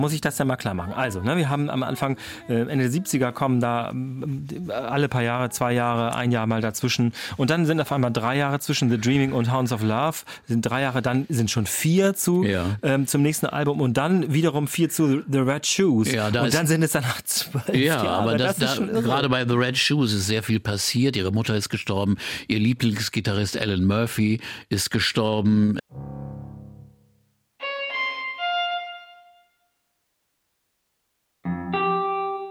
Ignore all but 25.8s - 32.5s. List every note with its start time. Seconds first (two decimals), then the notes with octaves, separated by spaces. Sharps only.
25.92 C#2 G#2
27.61 C#5
27.91 C6
28.38 F5
31.45 F2
31.74 G4